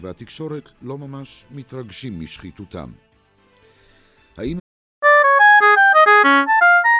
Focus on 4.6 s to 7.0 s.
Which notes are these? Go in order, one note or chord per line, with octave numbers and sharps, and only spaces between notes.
D5
C#5
G#5
G#4
G5
D#5
G#4
C#4
A5
F5
A#5